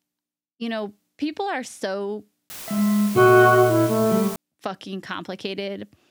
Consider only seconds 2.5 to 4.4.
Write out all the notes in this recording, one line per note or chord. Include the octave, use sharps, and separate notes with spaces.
G#3 E5
A#2 F#4 A4 D#5
E4
A3
G3 G4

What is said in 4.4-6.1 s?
fucking complicated